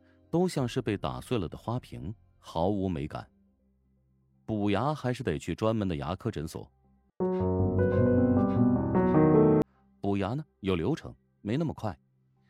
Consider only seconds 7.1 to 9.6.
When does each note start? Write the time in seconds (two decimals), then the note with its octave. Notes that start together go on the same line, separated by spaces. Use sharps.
7.20 F#3
7.40 F#2
7.59 G1
7.78 F#3 B4
7.92 C5
7.98 B2
8.06 B4
8.18 C4
8.37 G3
8.56 B2
8.76 E2
8.95 F#3
9.14 D#3
9.34 A3